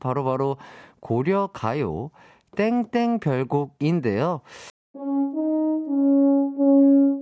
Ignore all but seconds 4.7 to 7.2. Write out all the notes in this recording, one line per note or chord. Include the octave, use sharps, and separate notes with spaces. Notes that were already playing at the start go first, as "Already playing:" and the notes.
C#4
D#4
C#4
C#4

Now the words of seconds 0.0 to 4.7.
바로바로 바로 고려 가요 땡땡 별곡인데요.